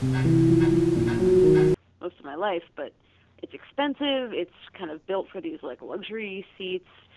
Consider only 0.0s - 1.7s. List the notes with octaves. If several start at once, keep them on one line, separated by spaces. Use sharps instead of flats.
C3
E3
F3
F3
A#1
F#3
D#3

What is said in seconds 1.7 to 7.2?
most of my life, but it's expensive. It's kind of built for these like luxury seats